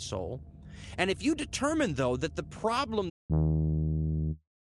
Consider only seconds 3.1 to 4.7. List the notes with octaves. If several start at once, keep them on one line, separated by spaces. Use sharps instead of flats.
D#2